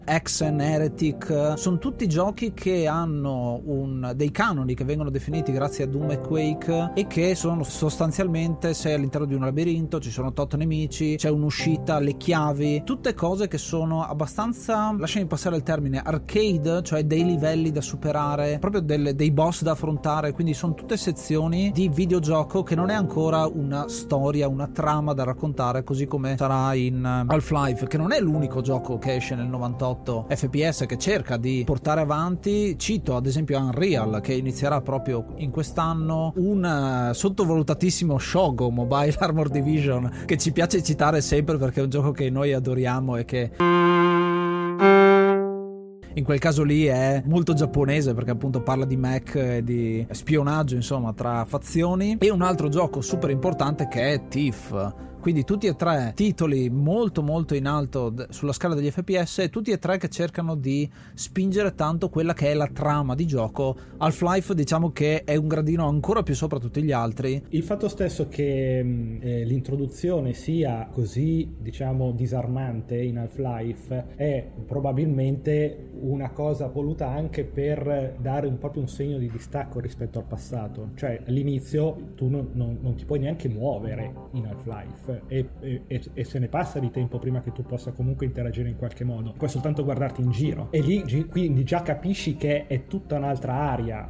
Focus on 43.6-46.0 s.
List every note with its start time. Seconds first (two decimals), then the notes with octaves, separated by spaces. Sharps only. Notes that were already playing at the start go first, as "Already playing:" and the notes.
Already playing: F3
44.80 G3